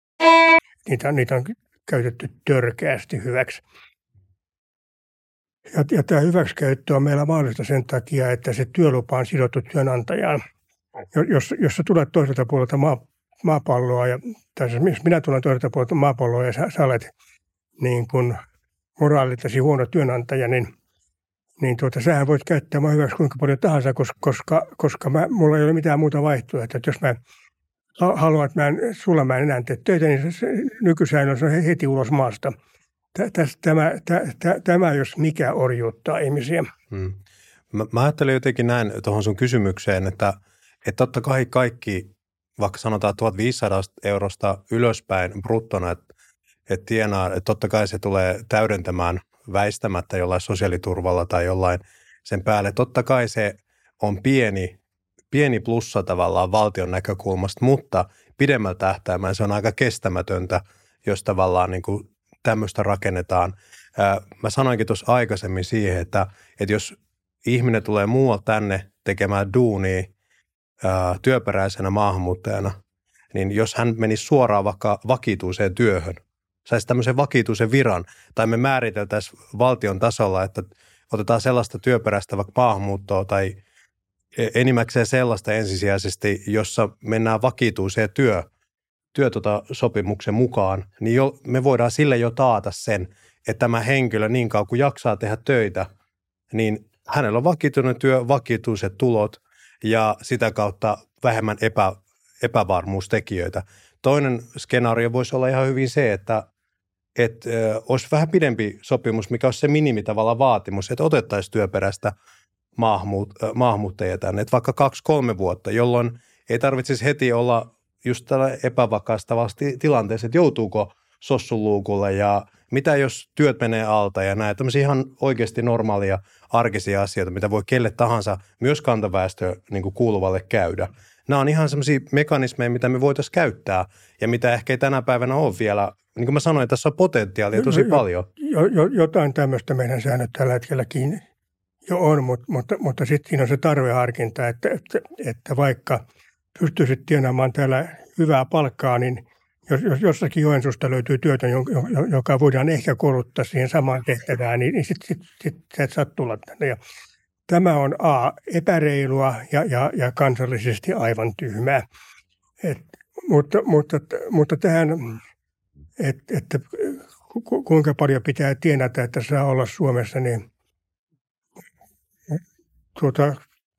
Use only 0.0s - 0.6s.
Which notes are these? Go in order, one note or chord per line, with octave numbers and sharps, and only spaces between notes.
E4